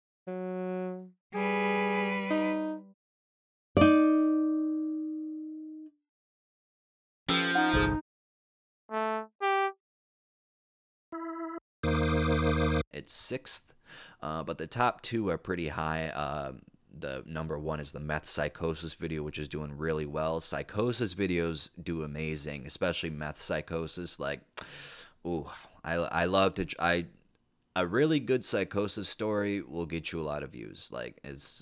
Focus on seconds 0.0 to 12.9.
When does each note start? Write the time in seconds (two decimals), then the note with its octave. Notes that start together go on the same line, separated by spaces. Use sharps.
0.27 F#3
1.34 G3 G#4 B4
2.30 D#4
3.77 D#4 D5
7.29 F3 C#4 G4 A4 B4
7.55 D#4 F#5
7.73 G1 C2 G#4 A4 C5
8.92 A3
9.42 G4
11.12 E4
11.83 D#2 D#3 A#3 C5 D6 D#6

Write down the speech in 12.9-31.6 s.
it's sixth, uh, but the top two are pretty high. Uh, the number one is the meth psychosis video, which is doing really well. Psychosis videos do amazing, especially meth psychosis. Like, ooh, I I love to I a really good psychosis story will get you a lot of views. Like, it's